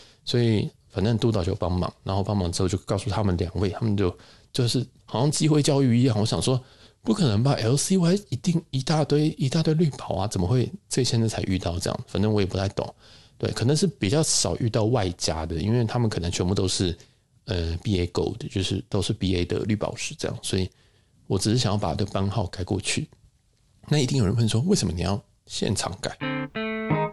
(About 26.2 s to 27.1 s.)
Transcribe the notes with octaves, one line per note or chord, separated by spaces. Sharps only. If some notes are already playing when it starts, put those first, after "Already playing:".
D3 C4
A3
D#3 G#3 D#4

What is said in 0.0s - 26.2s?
所以反正督导就帮忙，然后帮忙之后就告诉他们两位，他们就就是好像机会教育一样。我想说，不可能吧？LCY 一定一大堆一大堆绿宝啊，怎么会这现在才遇到这样？反正我也不太懂。对，可能是比较少遇到外加的，因为他们可能全部都是。呃，BA Gold 就是都是 BA 的绿宝石这样，所以 我只是想要把这班号改过去。那一定有人问说，为什么你要现场改？